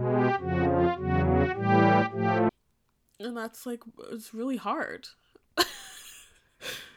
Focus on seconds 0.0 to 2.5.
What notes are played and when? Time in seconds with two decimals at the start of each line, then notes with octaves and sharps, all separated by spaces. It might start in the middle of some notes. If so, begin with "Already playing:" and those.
Already playing: B2 G#3
0.10 G4
0.39 F2 C#3 F3 F#4
0.68 F4
0.96 E2 C#3 F#3 F#4
1.26 F#4
1.54 A2 E3 G3 G4
2.11 A2 F3 A3 G4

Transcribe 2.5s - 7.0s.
And that's like, it's really hard.